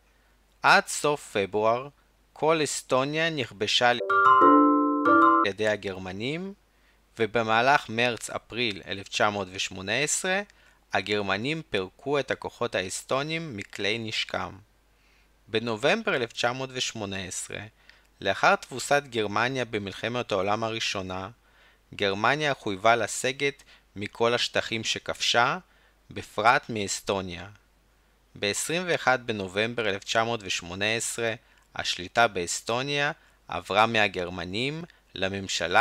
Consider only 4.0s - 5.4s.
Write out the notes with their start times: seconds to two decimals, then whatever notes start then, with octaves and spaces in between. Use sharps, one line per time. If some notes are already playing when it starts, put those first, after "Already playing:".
Already playing: G4 B4 D5
4.10 D6 F6
4.25 C6 E6
4.41 D4 F4 A4 C5 C6 E6
5.05 E4 B4 D5 D6 F6
5.22 C6 E6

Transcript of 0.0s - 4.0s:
עד סוף פברואר כל אסטוניה נכבשה על